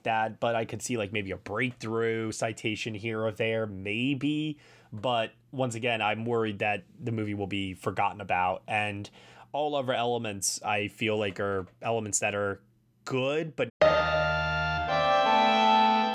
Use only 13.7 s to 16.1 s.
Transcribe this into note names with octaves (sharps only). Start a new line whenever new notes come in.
D#2 D#5 F5 A5
C5 D5 E5 G5
A3 B3 A5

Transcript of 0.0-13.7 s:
that, but I could see like maybe a breakthrough citation here or there, maybe. But once again, I'm worried that the movie will be forgotten about, and all of our elements I feel like are elements that are good, but